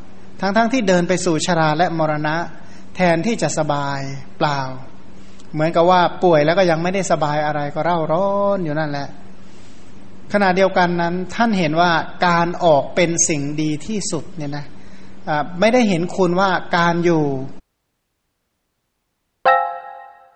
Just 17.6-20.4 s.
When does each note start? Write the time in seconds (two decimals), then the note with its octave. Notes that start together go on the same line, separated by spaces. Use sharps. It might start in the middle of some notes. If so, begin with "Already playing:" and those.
19.46 C5 F5 G5 G#5 E6 A#6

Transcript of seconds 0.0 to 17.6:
ทั้งๆทที่เดินไปสู่ชราและมรณะแทนที่จะสบายเปล่าเหมือนกับว่าป่วยแล้วก็ยังไม่ได้สบายอะไรก็เร่าร้อนอยู่นั่นแหละขณะเดียวกันนั้นท่านเห็นว่าการออกเป็นสิ่งดีที่สุดเนี่ยนะไม่ได้เห็นคุณว่าการอยู่